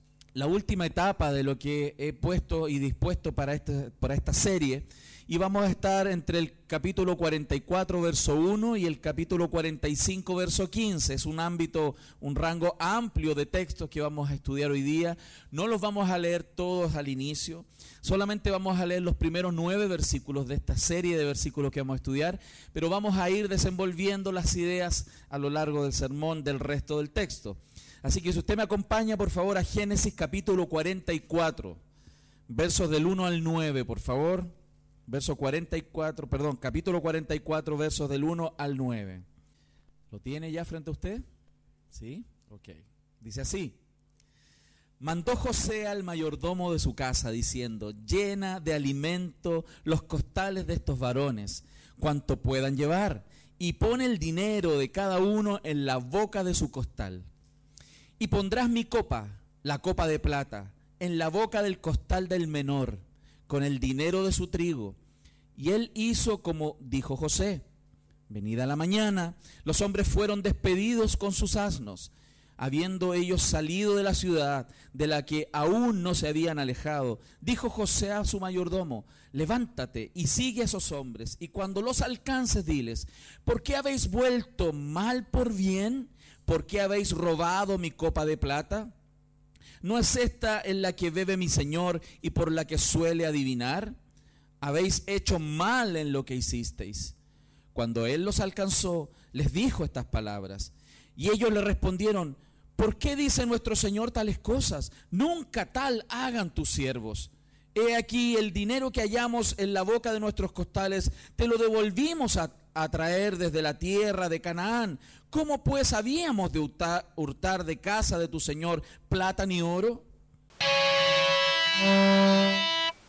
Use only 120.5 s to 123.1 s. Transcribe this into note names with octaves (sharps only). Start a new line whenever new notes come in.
E4 C#5 G#5
G3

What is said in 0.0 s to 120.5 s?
la última etapa de lo que he puesto y dispuesto para, este, para esta serie y vamos a estar entre el capítulo 44, verso 1 y el capítulo 45, verso 15. Es un ámbito, un rango amplio de textos que vamos a estudiar hoy día. No los vamos a leer todos al inicio, solamente vamos a leer los primeros nueve versículos de esta serie de versículos que vamos a estudiar, pero vamos a ir desenvolviendo las ideas a lo largo del sermón del resto del texto. Así que si usted me acompaña, por favor, a Génesis capítulo 44, versos del 1 al 9, por favor verso 44, perdón, capítulo 44, versos del 1 al 9. ¿Lo tiene ya frente a usted? ¿Sí? Ok. Dice así. Mandó José al mayordomo de su casa diciendo, llena de alimento los costales de estos varones, cuanto puedan llevar, y pone el dinero de cada uno en la boca de su costal. Y pondrás mi copa, la copa de plata, en la boca del costal del menor con el dinero de su trigo. Y él hizo como dijo José. Venida la mañana, los hombres fueron despedidos con sus asnos, habiendo ellos salido de la ciudad de la que aún no se habían alejado. Dijo José a su mayordomo, levántate y sigue a esos hombres, y cuando los alcances diles, ¿por qué habéis vuelto mal por bien? ¿Por qué habéis robado mi copa de plata? ¿No es esta en la que bebe mi Señor y por la que suele adivinar? Habéis hecho mal en lo que hicisteis. Cuando él los alcanzó, les dijo estas palabras. Y ellos le respondieron, ¿por qué dice nuestro Señor tales cosas? Nunca tal hagan tus siervos. He aquí el dinero que hallamos en la boca de nuestros costales, te lo devolvimos a, a traer desde la tierra de Canaán. ¿Cómo pues habíamos de hurtar, de casa de tu Señor plata ni oro?